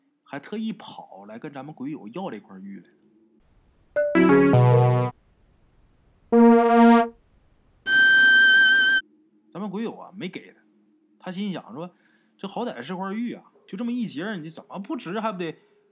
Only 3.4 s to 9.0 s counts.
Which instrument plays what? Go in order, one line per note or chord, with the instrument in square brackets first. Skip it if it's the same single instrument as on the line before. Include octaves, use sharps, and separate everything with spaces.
[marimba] D5 F#6
[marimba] F#3 C4 F#4 [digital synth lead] E4
[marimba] D3 G#4 [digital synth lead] C#4
[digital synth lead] B2
[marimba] A#4
[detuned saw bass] A#3
[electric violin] G6